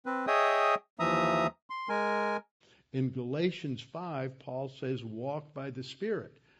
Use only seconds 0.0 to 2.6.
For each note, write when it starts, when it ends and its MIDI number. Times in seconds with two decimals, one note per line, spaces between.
0.06 0.26 60
0.06 0.26 71
0.27 0.75 68
0.27 0.75 73
0.27 0.75 75
0.27 0.75 76
0.27 0.75 79
0.27 0.75 87
0.99 1.47 39
0.99 1.47 52
0.99 1.47 53
0.99 1.47 76
0.99 1.47 82
0.99 1.47 87
1.70 1.89 84
1.89 2.37 56
1.89 2.37 70
1.89 2.37 80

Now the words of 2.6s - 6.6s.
In Galatians 5, Paul says, Walk by the Spirit.